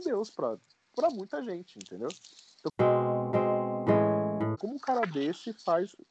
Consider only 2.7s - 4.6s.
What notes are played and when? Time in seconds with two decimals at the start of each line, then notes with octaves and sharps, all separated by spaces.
2.79 B2 G#3 C4
3.33 B2 G#3 C4
3.87 A2 E3 G#3 C#4
4.41 A2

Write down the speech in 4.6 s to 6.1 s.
como um cara desse faz